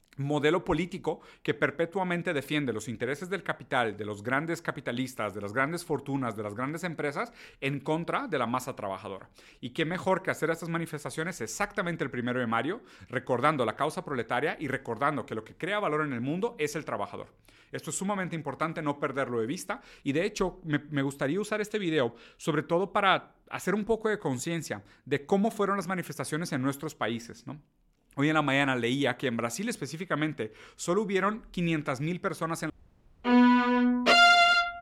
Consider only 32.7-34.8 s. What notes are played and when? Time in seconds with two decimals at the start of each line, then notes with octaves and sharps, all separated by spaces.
33.25 B3
34.07 F5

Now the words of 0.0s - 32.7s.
modelo político que perpetuamente defiende los intereses del capital, de los grandes capitalistas, de las grandes fortunas, de las grandes empresas, en contra de la masa trabajadora. Y qué mejor que hacer estas manifestaciones exactamente el primero de mayo, recordando la causa proletaria y recordando que lo que crea valor en el mundo es el trabajador. Esto es sumamente importante no perderlo de vista y de hecho me, gustaría usar este video sobre todo para hacer un poco de conciencia de cómo fueron las manifestaciones en nuestros países, ¿no? Hoy en la mañana leía que en Brasil específicamente solo hubieron 500 mil personas en